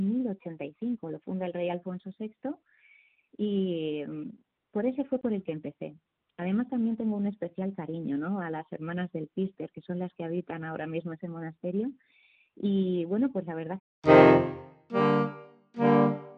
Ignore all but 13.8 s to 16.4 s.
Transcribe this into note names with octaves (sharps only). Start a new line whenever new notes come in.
F2 C3 D#3
D3 G3 A#3
D3 G3 A#3